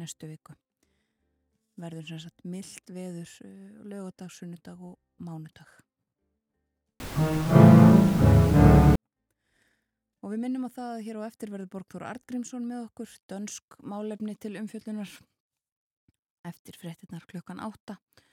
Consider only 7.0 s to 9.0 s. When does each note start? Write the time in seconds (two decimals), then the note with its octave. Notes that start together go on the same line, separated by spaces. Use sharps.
7.17 D#3
7.49 A2 C#3 E3 F3 G3 A3
7.87 G3
8.18 G#1 D#2 G#2 C#3 E3
8.50 F#1 C#2 A2 D3 D#3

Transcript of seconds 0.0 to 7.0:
næstu viku. Verður sem sagt mild veður lögadag, sunnudag og mánudag.